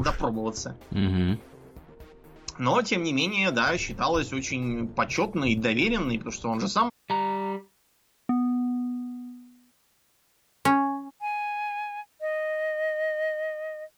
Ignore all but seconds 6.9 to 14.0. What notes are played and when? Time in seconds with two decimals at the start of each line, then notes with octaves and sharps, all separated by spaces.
7.10 G3 A#5
8.29 B3
10.65 C#4
11.21 G#5
12.21 D#5